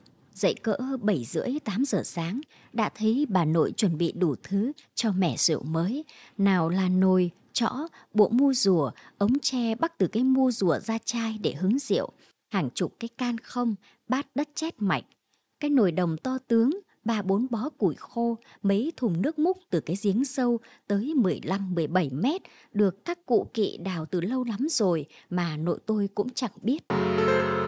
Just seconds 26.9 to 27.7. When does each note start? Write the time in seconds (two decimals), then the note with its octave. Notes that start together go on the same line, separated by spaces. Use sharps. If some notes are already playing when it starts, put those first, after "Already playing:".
Already playing: F#2 C#3 F#3 A3
27.18 A4
27.28 C5
27.39 A4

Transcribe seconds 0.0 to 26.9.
Dậy cỡ 7 rưỡi 8 giờ sáng, đã thấy bà nội chuẩn bị đủ thứ cho mẻ rượu mới. Nào là nồi, chõ, bộ mu rùa, ống tre bắt từ cái mu rùa ra chai để hứng rượu. Hàng chục cái can không, bát đất chét mạch. Cái nồi đồng to tướng, ba bốn bó củi khô, mấy thùng nước múc từ cái giếng sâu tới 15-17 mét, được các cụ kỵ đào từ lâu lắm rồi mà nội tôi cũng chẳng biết